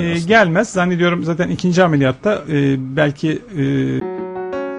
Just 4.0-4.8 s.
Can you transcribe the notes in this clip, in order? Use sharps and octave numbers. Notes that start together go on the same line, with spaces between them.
F#3
F#3
F#4
C#4